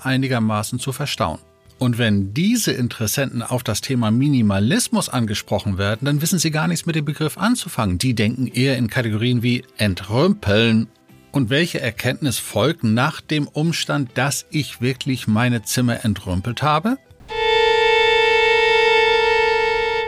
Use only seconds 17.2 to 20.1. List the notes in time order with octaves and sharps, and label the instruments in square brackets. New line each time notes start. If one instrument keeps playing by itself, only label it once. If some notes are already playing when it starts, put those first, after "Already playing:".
[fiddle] A4 A#4